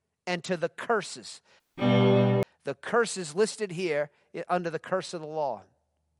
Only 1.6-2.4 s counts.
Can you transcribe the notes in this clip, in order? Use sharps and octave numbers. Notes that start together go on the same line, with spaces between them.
G2 B2 G3